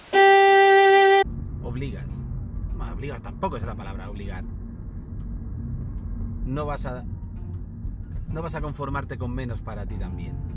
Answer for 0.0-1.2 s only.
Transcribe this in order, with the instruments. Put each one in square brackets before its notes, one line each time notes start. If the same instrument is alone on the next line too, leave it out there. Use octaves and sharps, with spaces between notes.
[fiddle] G4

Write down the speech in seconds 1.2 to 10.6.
Obligas. No, obligas tampoco es la palabra obligar. No vas a... No vas a conformarte con menos para ti también.